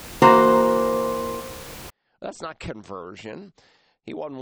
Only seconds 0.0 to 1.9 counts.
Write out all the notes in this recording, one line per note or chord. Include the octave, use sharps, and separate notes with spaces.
E3 A#3 F#4 C5